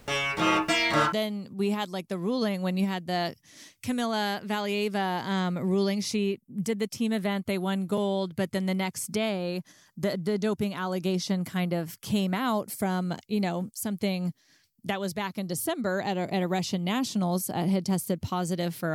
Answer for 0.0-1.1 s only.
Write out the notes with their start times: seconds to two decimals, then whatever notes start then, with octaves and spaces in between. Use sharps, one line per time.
0.08 C#3
0.37 G#2 B2 F3
0.68 A#3 E4
0.90 A2 D3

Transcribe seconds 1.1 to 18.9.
then we had like the ruling when you had the Kamila Valieva um, ruling. She did the team event, they won gold, but then the next day the the doping allegation kind of came out from you know something that was back in December at a, at a Russian nationals uh, had tested positive for